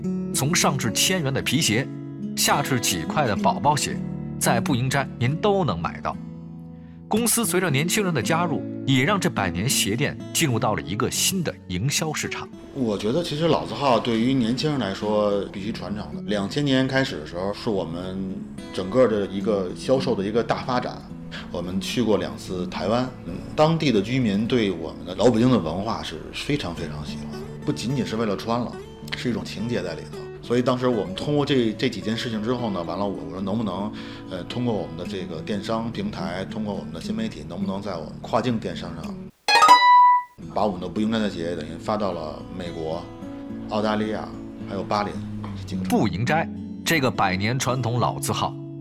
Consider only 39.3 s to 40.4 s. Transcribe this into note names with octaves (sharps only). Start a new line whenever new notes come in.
G#5
A#5
D#6
B5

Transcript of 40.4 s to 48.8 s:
把我们的步营斋的鞋等于发到了美国、澳大利亚，还有巴林几个城市。步营斋这个百年传统老字号，